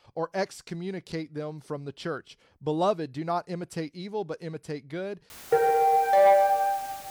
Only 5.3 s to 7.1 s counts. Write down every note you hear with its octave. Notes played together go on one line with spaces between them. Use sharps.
A#4 G5
D5